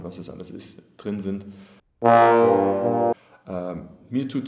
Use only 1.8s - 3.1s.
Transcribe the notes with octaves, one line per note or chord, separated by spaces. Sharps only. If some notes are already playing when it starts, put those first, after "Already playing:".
A#2
G2
A#2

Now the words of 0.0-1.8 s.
was es alles ist, drin sind.